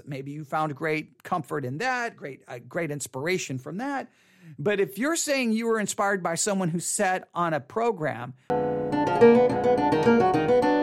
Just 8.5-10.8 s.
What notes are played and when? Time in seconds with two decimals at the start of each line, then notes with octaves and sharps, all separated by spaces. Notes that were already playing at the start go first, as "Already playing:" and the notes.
Already playing: F2 D3 G#3 B3
8.92 D4
9.07 F3 F4
9.15 G#4
9.21 A#3 A#4
9.35 B3
9.49 F2 D3 G#3 B3 D4
9.64 B3
9.77 D4
9.92 D#3 D#4
10.05 A#3 A#4
10.20 F#3 F#4
10.34 D#3 D#4
10.48 B3
10.62 F#3 B3 D4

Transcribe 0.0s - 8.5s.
Maybe you found great comfort in that, great uh, great inspiration from that. But if you're saying you were inspired by someone who sat on a program